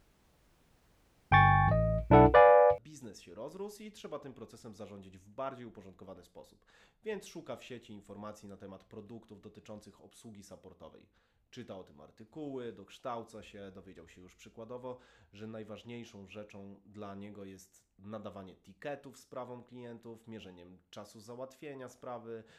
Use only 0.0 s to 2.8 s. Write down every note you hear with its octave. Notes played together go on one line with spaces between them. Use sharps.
G1 G5 G#5 C#6 A6
A1 D#5
B1 D4 E4 A4 F#5
B4 D5 F5 G#5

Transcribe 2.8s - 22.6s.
biznes się rozrósł i trzeba tym procesem zarządzić w bardziej uporządkowany sposób, więc szuka w sieci informacji na temat produktów dotyczących obsługi supportowej czyta o tym artykuły, dokształca się, dowiedział się już przykładowo, że najważniejszą rzeczą dla niego jest nadawanie tiketów sprawom klientów, mierzeniem czasu załatwienia sprawy,